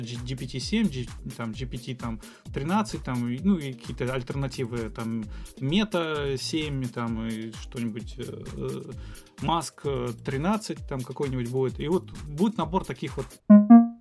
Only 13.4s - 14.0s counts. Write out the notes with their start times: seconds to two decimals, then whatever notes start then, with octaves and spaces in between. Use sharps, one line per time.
13.50 G#3
13.70 A#3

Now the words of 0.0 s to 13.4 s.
GPT-7, G, там, GPT там, 13, там, ну и какие-то альтернативы, там, Meta 7, там, и что-нибудь, э, Mask 13, там какой-нибудь будет. И вот будет набор таких вот